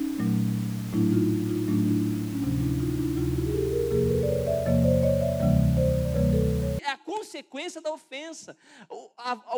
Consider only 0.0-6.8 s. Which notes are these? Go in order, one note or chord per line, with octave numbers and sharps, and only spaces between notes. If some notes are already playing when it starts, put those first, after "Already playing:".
Already playing: C#4 D#4
A#2 F#3 A3
A2 F#3 A3 D4 E4
D#4 F4
D#4 F4
A2 F#3 A3 D4
D4 E4
C#4
D2 C3 F3 D4
D4 E4
D#4 F4
D4 E4
D2 C3 F3 D#4 F4
E4 F#4
G#4
G4 A4
G#4 A#4
E2 C3 F3 A#3 G#4 A#4
A#4
A4 B4
D5
B4 C#5
D5 E5
E2 C3 F3 A#3 C#5 D#5
C5 D5
C#5 D#5
D5 E5
D2 C3 E3 G3 A#3 D5 E5
C5 D5
D5
D2 C3 E3 G3 A#3 B4 C#5
A4 B4
C#5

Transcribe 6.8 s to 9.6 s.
é a consequência da ofensa, o, a,